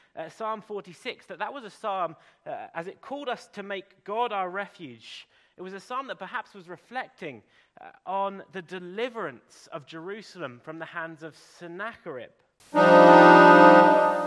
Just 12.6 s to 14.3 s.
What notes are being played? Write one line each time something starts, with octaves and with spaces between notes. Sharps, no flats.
F3 G3 D4 D#4